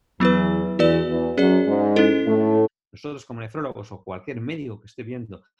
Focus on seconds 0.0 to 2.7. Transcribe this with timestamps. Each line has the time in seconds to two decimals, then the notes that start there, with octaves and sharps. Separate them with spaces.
0.20 E2 E3 F#3 B3 E4 B4
0.79 E2 E3 B3 F#4 B4 D5
1.08 E2 E3
1.37 F#2 F#3 C#4 G#4 D5
1.67 G#2 G#3
1.96 C#4 E4 A4
2.26 A2 A3